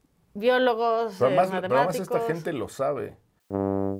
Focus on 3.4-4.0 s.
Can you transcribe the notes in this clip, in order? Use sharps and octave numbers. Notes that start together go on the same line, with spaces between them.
G2